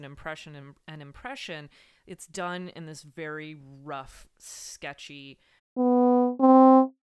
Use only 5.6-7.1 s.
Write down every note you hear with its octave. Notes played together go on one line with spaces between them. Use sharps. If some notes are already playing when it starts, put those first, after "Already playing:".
B3
C4